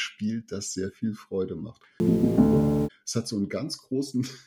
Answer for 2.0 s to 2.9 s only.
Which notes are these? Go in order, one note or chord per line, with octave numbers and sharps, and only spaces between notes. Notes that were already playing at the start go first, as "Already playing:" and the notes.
Already playing: A2 F3
A1
A1
D2
D3